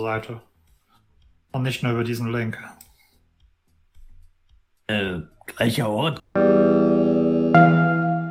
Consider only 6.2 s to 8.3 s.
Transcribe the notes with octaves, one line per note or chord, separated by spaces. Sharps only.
E2 G3
E3 F5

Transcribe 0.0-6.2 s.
Seite. Und nicht nur über diesen Link. Äh, gleicher Ort,